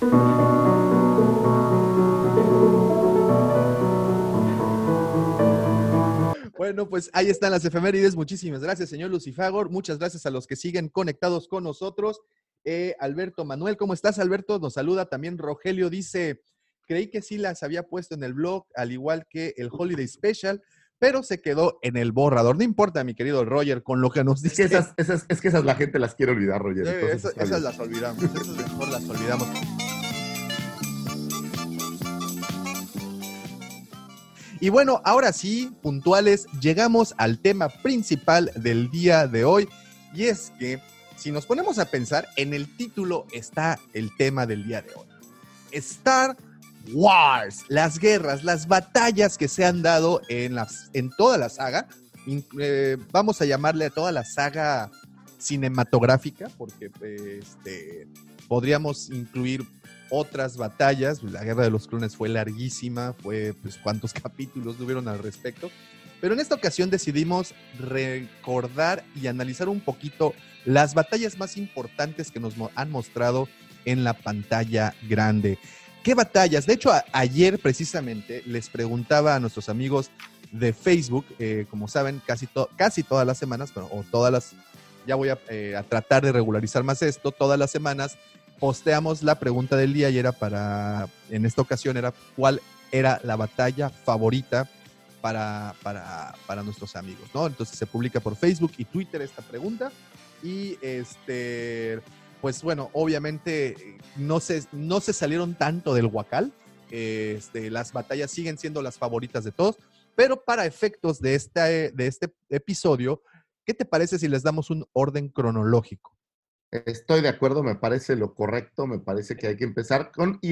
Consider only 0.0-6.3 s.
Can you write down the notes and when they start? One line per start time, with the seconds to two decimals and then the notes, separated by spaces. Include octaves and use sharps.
0.02 B3
0.12 B2 D4
0.39 B2 D4
0.65 F#3 D4
0.91 F#3 B3
1.18 B2 A3
1.44 B2
1.70 F#3
1.97 F#3
2.23 B2 F#3
2.37 A3
2.50 B2 F#3
2.63 A3
2.76 F#3
2.89 E4
3.02 F#3 F#4
3.16 A4
3.29 B2 D5
3.50 D5
3.55 B2 B4
3.81 F#3
4.08 F#3
4.34 A2
4.60 A2
4.87 E3 B4
5.13 E3
5.39 A2 D5
5.66 A2
5.92 E3
6.18 E3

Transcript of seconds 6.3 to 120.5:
Bueno, pues ahí están las efemérides. Muchísimas gracias, señor Lucifagor. Muchas gracias a los que siguen conectados con nosotros. Eh, Alberto Manuel, ¿cómo estás, Alberto? Nos saluda también Rogelio. Dice, creí que sí las había puesto en el blog, al igual que el Holiday Special, pero se quedó en el borrador. No importa, mi querido Roger, con lo que nos Es que dice. esas, esas, es que esas la gente las quiere olvidar, Roger. Entonces esas, las olvidamos, esas mejor las olvidamos. Y bueno, ahora sí, puntuales, llegamos al tema principal del día de hoy. Y es que, si nos ponemos a pensar, en el título está el tema del día de hoy. Star Wars, las guerras, las batallas que se han dado en, las, en toda la saga. Eh, vamos a llamarle a toda la saga cinematográfica, porque este, podríamos incluir otras batallas. La Guerra de los Clones fue larguísima, fue pues cuántos capítulos tuvieron al respecto. Pero en esta ocasión decidimos recordar y analizar un poquito las batallas más importantes que nos han mostrado en la pantalla grande. ¿Qué batallas? De hecho, ayer precisamente les preguntaba a nuestros amigos de Facebook, eh, como saben, casi, casi todas las semanas, pero, o todas las, ya voy a, eh, a tratar de regularizar más esto, todas las semanas posteamos la pregunta del día y era para, en esta ocasión era cuál era la batalla favorita para, para, para nuestros amigos, ¿no? Entonces se publica por Facebook y Twitter esta pregunta y este, pues bueno, obviamente no se, no se salieron tanto del Huacal, este, las batallas siguen siendo las favoritas de todos, pero para efectos de este, de este episodio, ¿qué te parece si les damos un orden cronológico? Estoy de acuerdo, me parece lo correcto, me parece que hay que empezar con, y